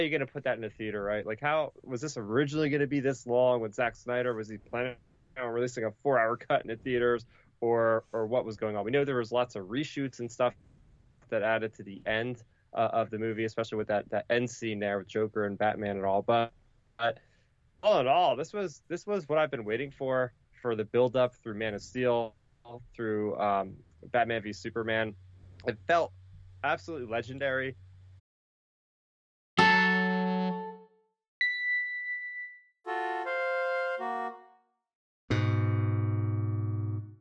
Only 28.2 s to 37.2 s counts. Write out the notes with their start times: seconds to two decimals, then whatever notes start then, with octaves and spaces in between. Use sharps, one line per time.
29.58 F#3 A4
31.41 B6
32.86 F4 F#4 A4
33.25 C5 F5
33.99 A#3 F#4
35.30 G#2 B2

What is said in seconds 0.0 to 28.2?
you going to put that in a theater, right? Like, how was this originally going to be this long with Zack Snyder? Was he planning on releasing a four-hour cut in the theaters, or or what was going on? We know there was lots of reshoots and stuff that added to the end uh, of the movie, especially with that that end scene there with Joker and Batman and all. But, but all in all, this was this was what I've been waiting for for the build up through Man of Steel, through um, Batman v Superman. It felt absolutely legendary